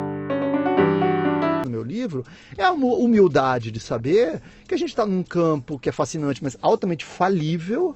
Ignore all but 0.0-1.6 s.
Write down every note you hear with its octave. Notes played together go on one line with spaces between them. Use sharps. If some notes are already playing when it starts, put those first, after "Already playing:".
Already playing: G2 D3
C#4
C#4
D4
F#4
G2 E3 G4
F#4
D4
E4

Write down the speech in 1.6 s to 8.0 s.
no meu livro, é a humildade de saber que a gente está num campo que é fascinante, mas altamente falível